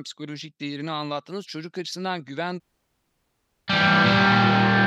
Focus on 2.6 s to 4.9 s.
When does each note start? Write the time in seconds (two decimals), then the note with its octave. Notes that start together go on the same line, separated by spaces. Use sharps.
3.69 E3 G3
4.03 A#2 G3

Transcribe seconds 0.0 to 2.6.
psikolojik değerini anlattınız. Çocuk açısından güven